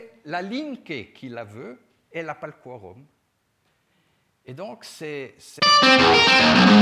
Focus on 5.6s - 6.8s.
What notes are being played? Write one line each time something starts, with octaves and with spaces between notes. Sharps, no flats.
D5
C4
E2
A#4
C4
D#2
B1
G#2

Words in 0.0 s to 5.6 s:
la LINKE qui la veut, et elle n'a pas le quorum. Et donc, c'est